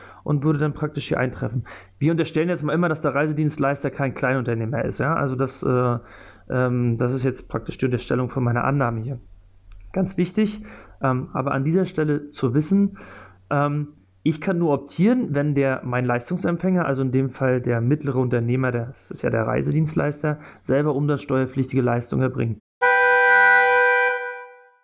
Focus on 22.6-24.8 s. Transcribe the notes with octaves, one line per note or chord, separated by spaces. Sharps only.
B4 G5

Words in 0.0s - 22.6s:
und würde dann praktisch hier eintreffen. Wir unterstellen jetzt mal immer, dass der Reisedienstleister kein Kleinunternehmer ist. Ja, also das, äh, ähm, das ist jetzt praktisch die Unterstellung von meiner Annahme hier. Ganz wichtig, ähm, aber an dieser Stelle zu wissen, ähm, ich kann nur optieren, wenn der mein Leistungsempfänger, also in dem Fall der mittlere Unternehmer, das ist ja der Reisedienstleister, selber umsatzsteuerpflichtige Leistung erbringt.